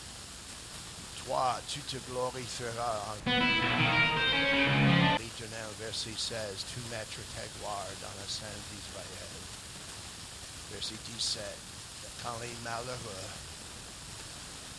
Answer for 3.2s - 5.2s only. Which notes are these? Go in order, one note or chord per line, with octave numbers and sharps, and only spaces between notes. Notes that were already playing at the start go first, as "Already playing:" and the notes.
B3
E4
B1
D#3
A#4
C5
C#4
C#3
C#2
F3
D4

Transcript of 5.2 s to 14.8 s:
l'éternel, verset 16, tu mettras ta gloire dans la sainte d'Israël verset 17, quand les malheureux